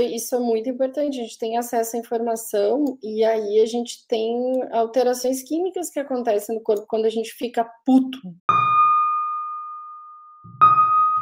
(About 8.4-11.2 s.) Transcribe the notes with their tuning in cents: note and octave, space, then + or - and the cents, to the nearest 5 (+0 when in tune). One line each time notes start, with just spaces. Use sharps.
D#6 -30
D#6 +5